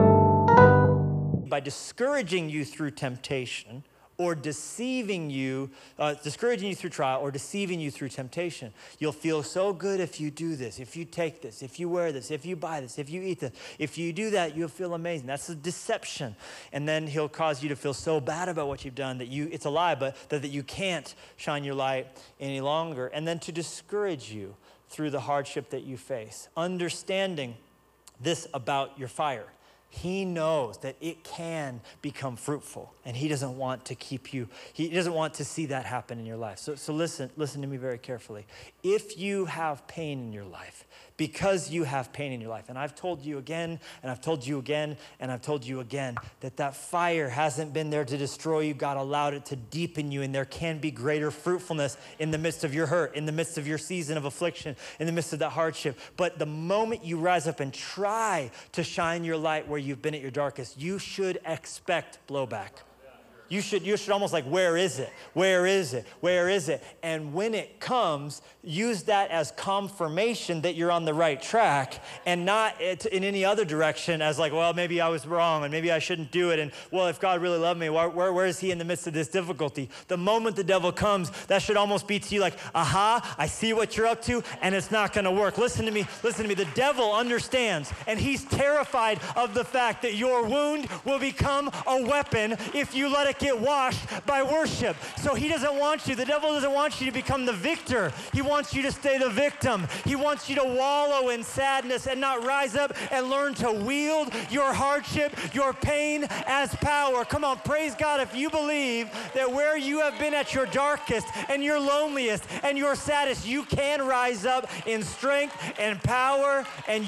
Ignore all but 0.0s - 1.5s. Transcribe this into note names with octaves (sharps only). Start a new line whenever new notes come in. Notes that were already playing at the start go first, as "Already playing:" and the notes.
Already playing: G1 G2 D#3 G3 A3 A4
A#4
G1 G2 D#3 G3 B3 B4